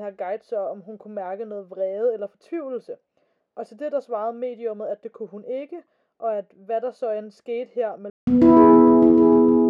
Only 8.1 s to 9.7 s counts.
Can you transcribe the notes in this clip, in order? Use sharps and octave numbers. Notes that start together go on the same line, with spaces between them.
B3
E4
G#4
B3
B3
E4
G#4
B3
B3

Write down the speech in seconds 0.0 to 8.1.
her guide så, om hun kunne mærke noget vrede eller fortvivlelse. Og til det der svarede mediummet, at det kunne hun ikke, og at hvad der så end skete her med